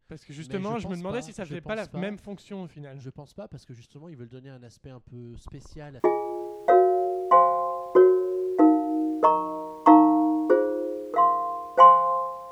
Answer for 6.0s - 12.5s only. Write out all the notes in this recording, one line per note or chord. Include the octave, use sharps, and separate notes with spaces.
F4 G#4 D#5 G#5
F#4 A#4 C#5 F5
C5 F5 G#5 C6
F#4 A#4 C#5
D#4 A#4 F5
A#4 D#5 A#5 C#6
D#4 A#4 F5 A#5 C#6
F4 G#4 C5
A#4 F5 C6
C5 F5 G#5 C6